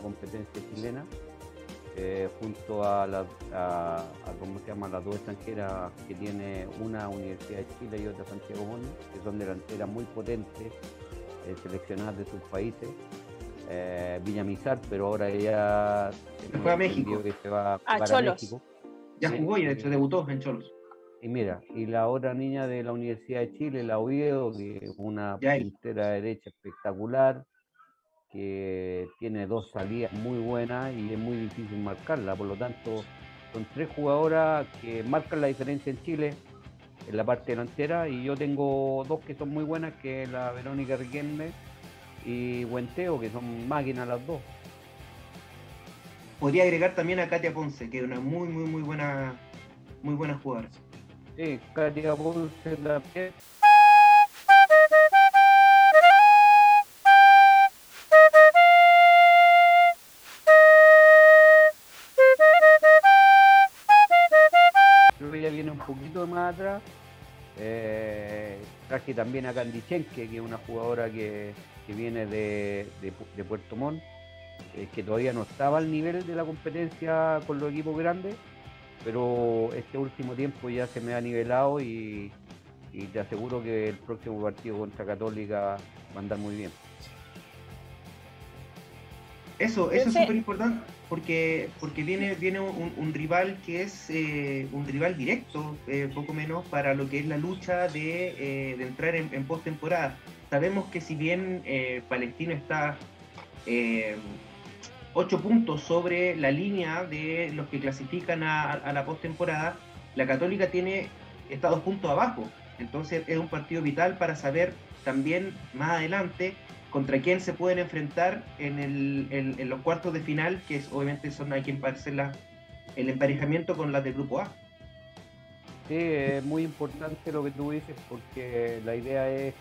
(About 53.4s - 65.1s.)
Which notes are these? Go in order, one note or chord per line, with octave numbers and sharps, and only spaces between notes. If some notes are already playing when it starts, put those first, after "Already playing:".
G#5
G5
D#5
D#5
G5
G5
D#5
F5
G5
G#5
G5
D#5
D#5
F5
D#5
C5
D#5
F5
D#5
D#5
G5
G#5
F5
D#5
F5
G5